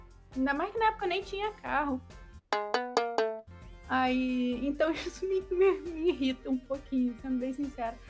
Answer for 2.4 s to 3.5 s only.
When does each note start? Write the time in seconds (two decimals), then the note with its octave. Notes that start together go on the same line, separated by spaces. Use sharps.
2.53 G#3
2.74 B3
2.97 A#3
3.18 A3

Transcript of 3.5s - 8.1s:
Aí, então isso me, me, me irrita um pouquinho, sendo bem sincera.